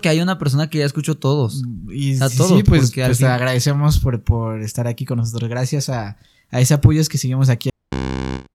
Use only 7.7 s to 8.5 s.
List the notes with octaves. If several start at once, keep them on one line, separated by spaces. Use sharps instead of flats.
C2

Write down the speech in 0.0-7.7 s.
que hay una persona que ya escuchó todos. Y o sí, pues, pues agradecemos por, por, estar aquí con nosotros. Gracias a, a ese apoyo es que seguimos aquí